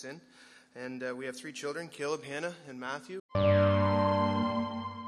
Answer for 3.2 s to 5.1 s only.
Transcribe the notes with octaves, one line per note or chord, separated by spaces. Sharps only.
G2 A#3 D5 C6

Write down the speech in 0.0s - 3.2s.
in. And uh, we have three children Caleb, Hannah, and Matthew.